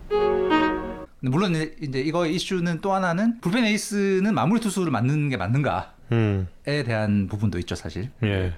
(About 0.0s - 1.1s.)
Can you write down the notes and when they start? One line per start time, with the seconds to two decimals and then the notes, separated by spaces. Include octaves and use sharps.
0.11 F#3 A#3 F#4 G#4 C#5
0.50 D#4